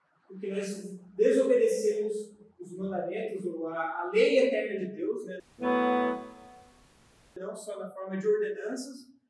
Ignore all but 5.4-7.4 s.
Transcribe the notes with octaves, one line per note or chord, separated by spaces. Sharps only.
A2 F#3 B3 E4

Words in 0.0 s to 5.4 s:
porque nós desobedecemos os mandamentos, a, a lei eterna de Deus, né?